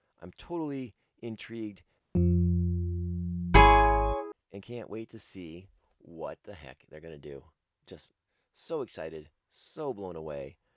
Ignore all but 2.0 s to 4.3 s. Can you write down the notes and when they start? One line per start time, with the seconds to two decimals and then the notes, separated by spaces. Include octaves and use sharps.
2.15 F2 F3
3.54 G#1 E4 G#4 C#5 G#5 C6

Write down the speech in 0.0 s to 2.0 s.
I'm totally intrigued